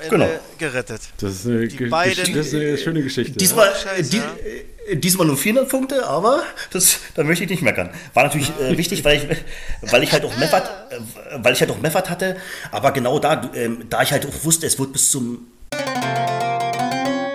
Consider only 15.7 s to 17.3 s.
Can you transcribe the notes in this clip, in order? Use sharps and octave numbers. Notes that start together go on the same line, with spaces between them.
D4
C#4
C4
B3
C3 F3 A3 A#3
A#3
A3
A#3
A#3
A#3
B3
C4
C#4